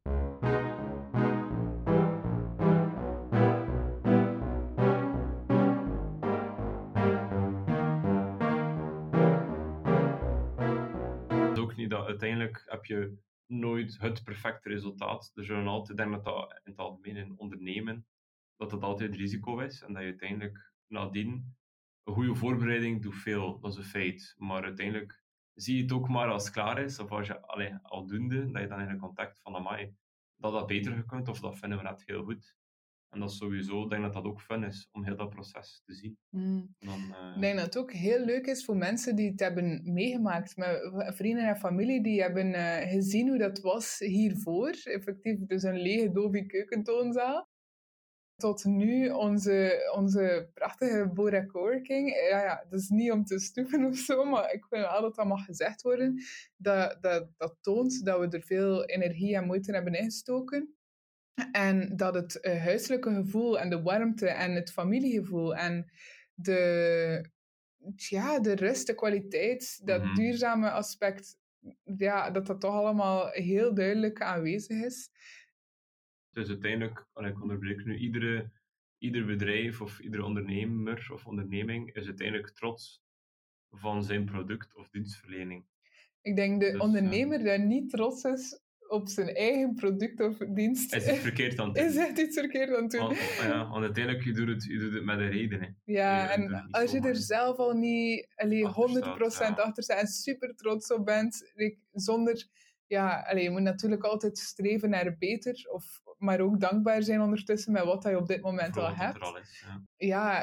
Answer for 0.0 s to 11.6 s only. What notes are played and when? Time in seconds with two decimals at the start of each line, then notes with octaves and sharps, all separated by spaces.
0.06 C#2
0.42 B2 G#3 D#4
0.78 C#2
1.14 B2 G#3 D#4
1.51 A#1
1.86 G#2 E3 G3
2.23 A#1
2.59 G#2 E3 G3
2.96 B1
3.32 A#2 G3 B3 E4
3.68 B1
4.04 A#2 G3 B3 E4
4.41 B1
4.78 B2 G3 C#4
5.13 B1
5.50 B2 G3 C#4
5.86 G#1
6.23 G#2 G3 A#3
6.58 G#1
6.95 G#2 G3 A#3
7.31 G2
7.67 D#3 A#3
8.04 G2
8.41 D#3 A#3
8.77 D#2
9.13 C#3 E3 G3 A#3
9.49 D#2
9.85 C#3 E3 G3 A#3
10.22 B1
10.58 B2 A#3 E4
10.94 B1
11.30 B2 A#3 E4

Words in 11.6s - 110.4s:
ook niet dat uiteindelijk heb je nooit het perfecte resultaat. Er zullen altijd, denk dat dat in het algemeen in ondernemen, dat dat altijd risico is. En dat je uiteindelijk nadien een goede voorbereiding doet veel, dat is een feit. Maar uiteindelijk zie je het ook maar als het klaar is, of als je allee, aldoende, dat je dan in contact van amai, dat dat beter gekund, of dat vinden we net heel goed. En dat is sowieso, ik denk dat dat ook fun is, om heel dat proces te zien. Mm. Dan, uh... Ik denk dat het ook heel leuk is voor mensen die het hebben meegemaakt. Met vrienden en familie die hebben uh, gezien hoe dat was hiervoor. Effectief dus een lege Dolby keukentoonzaal tot nu onze, onze prachtige Bora Coworking. Ja, ja, dat is niet om te stoeven of zo, maar ik vind wel dat dat mag gezegd worden. Dat, dat, dat toont dat we er veel energie en moeite hebben ingestoken. En dat het uh, huiselijke gevoel en de warmte en het familiegevoel en de, ja, de rust, de kwaliteit, dat mhm. duurzame aspect, ja, dat dat toch allemaal heel duidelijk aanwezig is. Dus uiteindelijk, en ik onderbreek nu, iedere, ieder bedrijf of iedere ondernemer of onderneming is uiteindelijk trots van zijn product of dienstverlening. Ik denk de dus, ondernemer uh, daar niet trots is op zijn eigen product of dienst. Is het verkeerd aan het doen. Is het iets verkeerd aan het doen. Want, ja, want uiteindelijk, je doet het, je doet het met een reden. Hè. Ja, en als je er zelf al niet allee, 100% achter staat en super trots op bent, zonder ja, allee, je moet natuurlijk altijd streven naar beter, of, maar ook dankbaar zijn ondertussen met wat je op dit moment al hebt. Is, ja. ja,